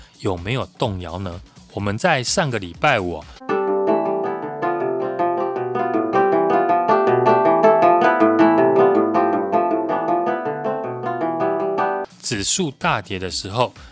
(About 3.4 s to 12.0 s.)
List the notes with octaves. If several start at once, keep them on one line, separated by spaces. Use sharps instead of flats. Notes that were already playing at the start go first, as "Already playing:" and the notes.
Already playing: C4
G3 D4 A4
G2
E3 A3
G3
B3 E4 A4
D3
F3 B3 F4
C3
G3 C4 F4
F3
C4 G4
B2
B3 F4
A2
G3 C4 G4
E3
B3 F4
F3
A3 D4 G4
B2
A3 D4 G4
E3
A3 E4 A4
F3
B3 E4 B4
A2
E3 A3 E4
C3
G3 B3 F4
A2
F3 C4 G4
G2
F3 A3
A2
E3 B3 D4
F3
B3 E4 B4
D3
A3 C4
B2
B3 F4
E3
G3 B3 E4
G3
B3 D4 G4